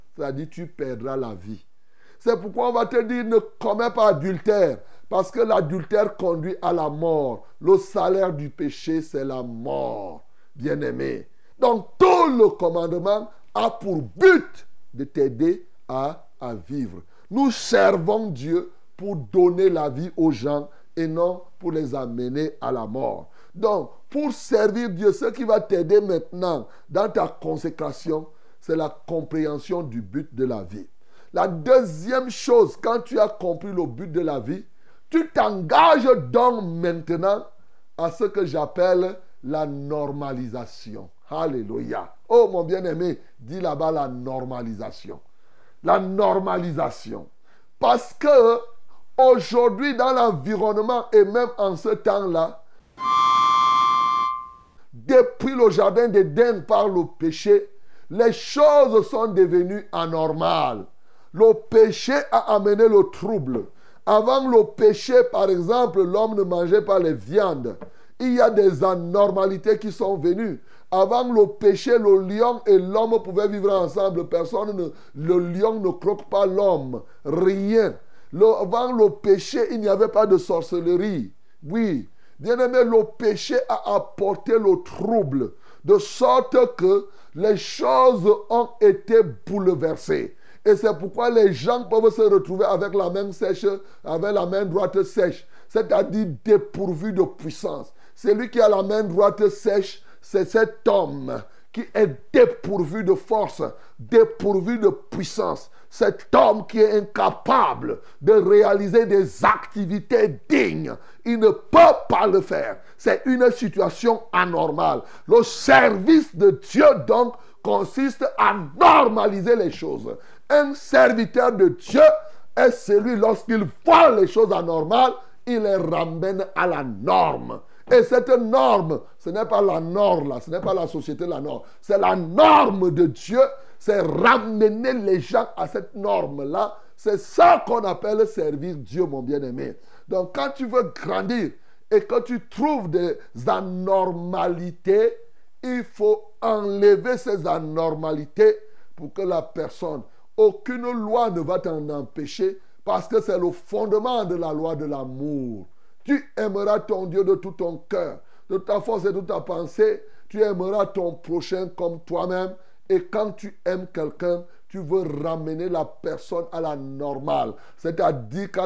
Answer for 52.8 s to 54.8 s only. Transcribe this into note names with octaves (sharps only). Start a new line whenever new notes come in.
C6 D6